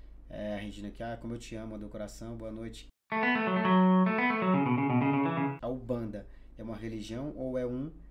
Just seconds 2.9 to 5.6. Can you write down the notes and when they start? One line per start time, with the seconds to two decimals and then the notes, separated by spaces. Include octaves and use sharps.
3.12 A3
3.23 B3
3.35 A3
3.47 F#3
3.56 A3
3.65 F#3
4.06 A3
4.18 B3
4.30 A3
4.42 F#3
4.54 C#3
4.66 B2
4.78 C#3
4.90 B2
5.02 C#3
5.13 C#3
5.25 E3
5.37 C#3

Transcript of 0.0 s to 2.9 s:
É, a Regina aqui, ah, como eu te amo do coração, boa noite.